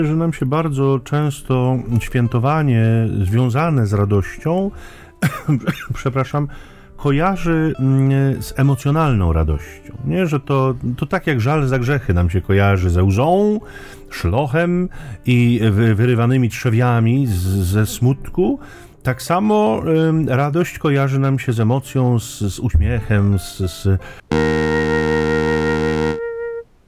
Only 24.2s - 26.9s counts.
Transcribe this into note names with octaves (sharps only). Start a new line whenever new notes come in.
D#2 A#4